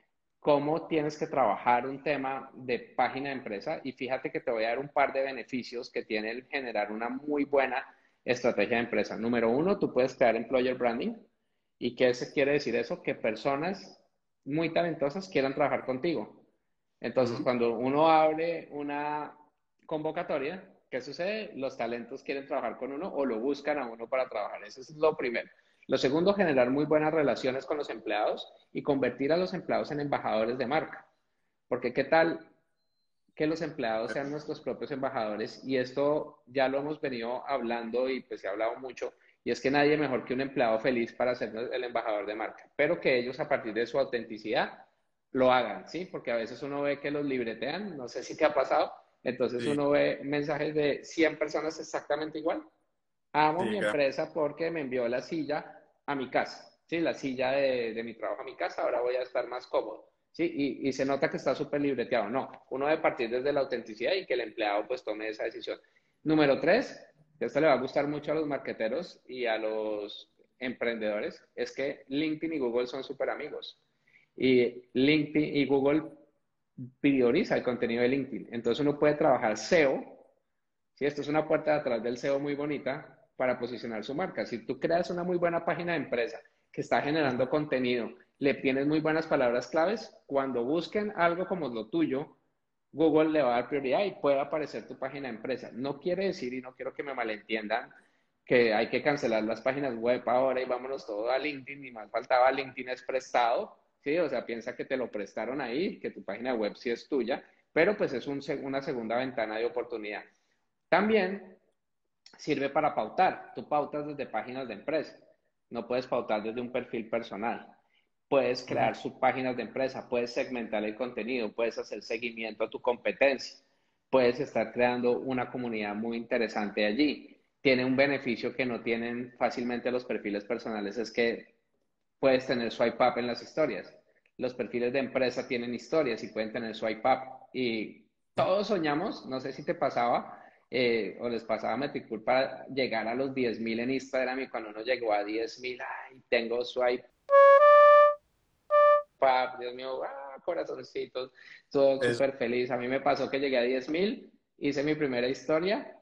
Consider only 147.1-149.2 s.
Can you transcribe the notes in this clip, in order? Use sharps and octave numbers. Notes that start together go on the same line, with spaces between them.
C#5
D5
D5